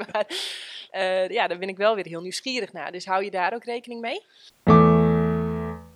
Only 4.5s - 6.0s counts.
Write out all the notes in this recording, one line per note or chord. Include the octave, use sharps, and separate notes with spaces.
E2 A3 D6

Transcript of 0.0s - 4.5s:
Maar eh, ja, daar ben ik wel weer heel nieuwsgierig naar. Dus hou je daar ook rekening mee?